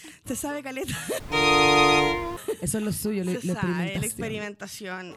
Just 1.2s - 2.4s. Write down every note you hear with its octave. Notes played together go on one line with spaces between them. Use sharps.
D3 F4 A#4 D#6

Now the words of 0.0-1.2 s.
se sabe caleta.